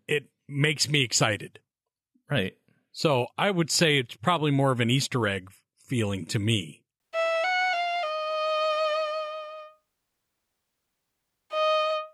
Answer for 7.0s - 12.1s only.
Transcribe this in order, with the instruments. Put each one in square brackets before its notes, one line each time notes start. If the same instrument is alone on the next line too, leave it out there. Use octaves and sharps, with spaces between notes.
[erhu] E5
F#5
F5
D#5
D#5